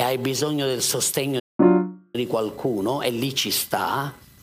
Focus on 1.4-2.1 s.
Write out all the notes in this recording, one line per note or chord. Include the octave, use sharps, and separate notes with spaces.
F#3 D4 F4